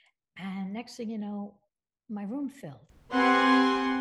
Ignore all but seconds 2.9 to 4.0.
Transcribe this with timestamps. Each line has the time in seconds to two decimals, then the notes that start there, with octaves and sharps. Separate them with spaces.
3.12 C4 G4 B4 F#5 G#5 C6